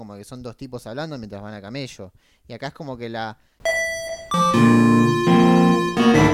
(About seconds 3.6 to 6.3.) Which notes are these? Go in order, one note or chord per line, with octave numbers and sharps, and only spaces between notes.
E5 B6
F3 D6
A#2 D3 F4
F3 A#3 C4
A#3 B3 F#4
B1 G#2 D#3 D4 E4 B6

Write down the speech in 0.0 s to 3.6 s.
Como que son dos tipos hablando mientras van a camello. Y acá es como que la